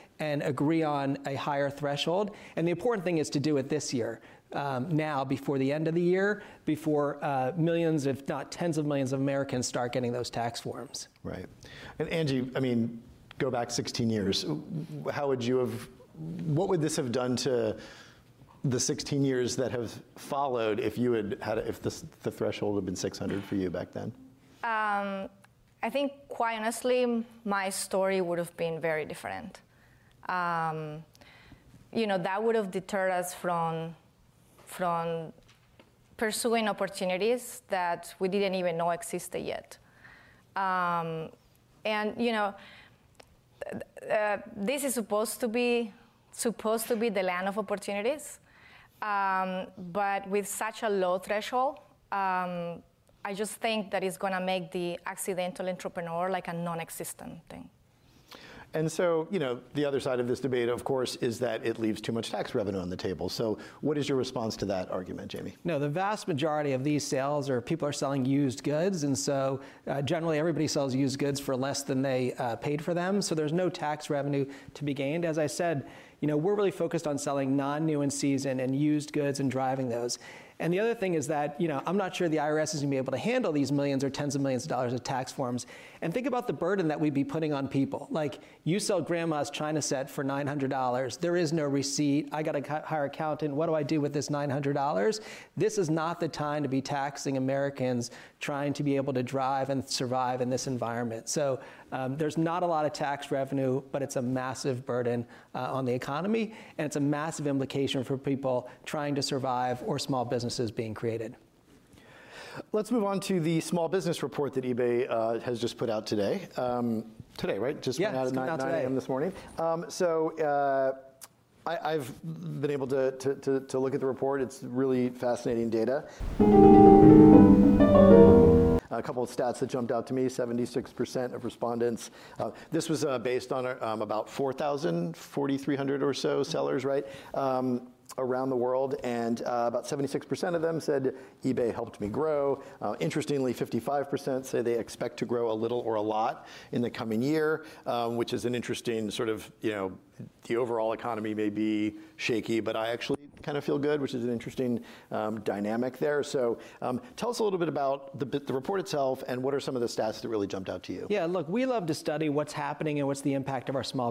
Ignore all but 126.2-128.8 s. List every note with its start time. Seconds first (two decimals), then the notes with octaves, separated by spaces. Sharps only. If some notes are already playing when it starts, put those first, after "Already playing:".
126.39 G#2 G#4
126.52 D#3 G4
126.63 G#4
126.71 G#2 G4
126.86 F#3 G#4
127.02 D#3
127.09 A4
127.17 G#2
127.32 G2 B4
127.48 G2
127.63 G2
127.79 G2 D5
127.94 G3 C#5
128.10 E3 A#4
128.26 E2
128.41 E2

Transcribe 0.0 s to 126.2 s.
and agree on a higher threshold. And the important thing is to do it this year um, now before the end of the year, before uh, millions, if not tens of millions of Americans start getting those tax forms. Right. And Angie, I mean, go back 16 years. How would you have, what would this have done to the 16 years that have followed if you had had, if the, the threshold had been 600 for you back then? Um, I think, quite honestly, my story would have been very different. Um, you know, that would have deterred us from from pursuing opportunities that we didn't even know existed yet. Um, and, you know, uh, this is supposed to be supposed to be the land of opportunities, um, but with such a low threshold, um, I just think that it's going to make the accidental entrepreneur like a non-existent thing. And so, you know, the other side of this debate, of course, is that it leaves too much tax revenue on the table. So, what is your response to that argument, Jamie? No, the vast majority of these sales are people are selling used goods, and so uh, generally everybody sells used goods for less than they uh, paid for them. So there's no tax revenue to be gained. As I said, you know, we're really focused on selling non-new and season and used goods and driving those. And the other thing is that, you know, I'm not sure the IRS is going to be able to handle these millions or tens of millions of dollars of tax forms. And think about the burden that we'd be putting on people. Like, you sell grandma's china set for $900. There is no receipt. I got to hire an accountant. What do I do with this $900? This is not the time to be taxing Americans trying to be able to drive and survive in this environment. So um, there's not a lot of tax revenue, but it's a massive burden uh, on the economy, and it's a massive implication for people trying to survive or small businesses businesses being created. Let's move on to the small business report that eBay uh, has just put out today. Um, today, right? Just yeah, went out at 9, 9 a.m. this morning. Um, so uh, I, have been able to, to, to, to, look at the report. It's really fascinating data.